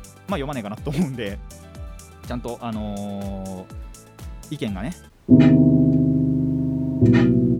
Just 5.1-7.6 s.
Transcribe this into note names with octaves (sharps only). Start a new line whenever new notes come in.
E2 C3 D#3
C2 A#2 F#3 B3 E4